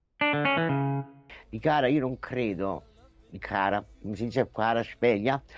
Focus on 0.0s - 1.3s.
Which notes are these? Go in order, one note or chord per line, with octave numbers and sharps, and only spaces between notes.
D4
D3
C#4
E3
C#3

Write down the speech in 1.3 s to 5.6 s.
di Cara, io non credo. Di Cara, come si dice Quara Speglia?